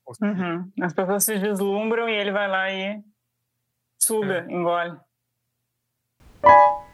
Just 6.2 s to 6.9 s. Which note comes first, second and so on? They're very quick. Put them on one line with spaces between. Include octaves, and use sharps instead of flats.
D5 B5 G#5